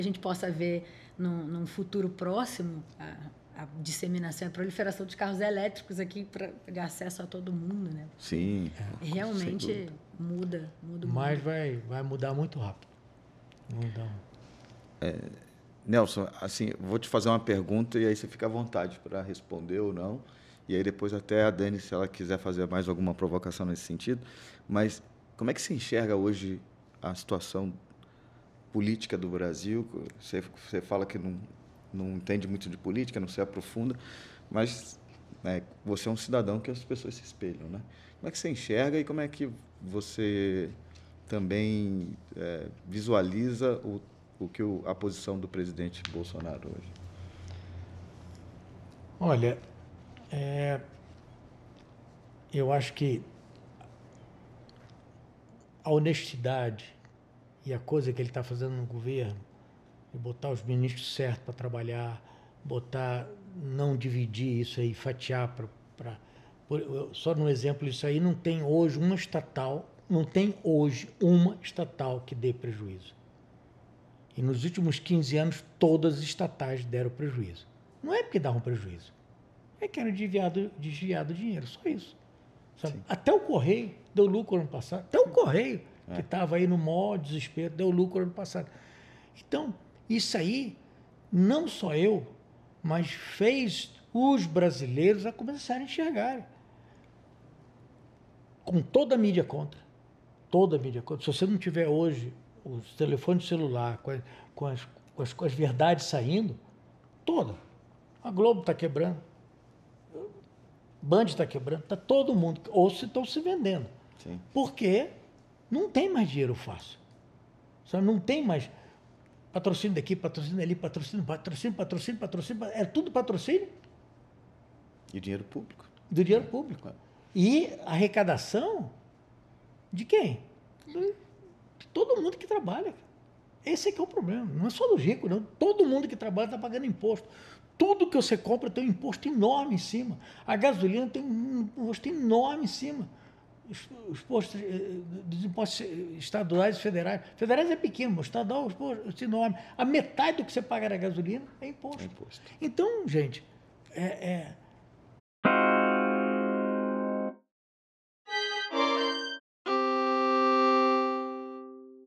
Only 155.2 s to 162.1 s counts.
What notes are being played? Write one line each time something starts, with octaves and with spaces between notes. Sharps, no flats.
G#3 C4 D#4 F4 F#4
G#4 G6 B6
C#4 E4 A#4 D5 C6 D6
G6
C4 G4